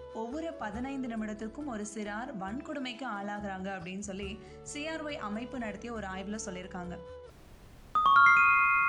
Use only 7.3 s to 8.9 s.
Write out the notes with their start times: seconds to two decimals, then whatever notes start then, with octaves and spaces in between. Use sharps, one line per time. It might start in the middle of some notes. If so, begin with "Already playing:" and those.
7.95 D#6
8.06 C#6
8.16 F6
8.26 C7
8.37 D#7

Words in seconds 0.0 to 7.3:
ஒவ்வொரு பதினைந்து நிமிடத்திற்கும் ஒரு சிறார் வன்கொடுமைக்கு ஆளாகிறாங்க அப்படின்னு சொல்லி சிஆர்ஒய் அமைப்பு நடத்திய ஒரு ஆய்வில் சொல்லியிருக்காங்க.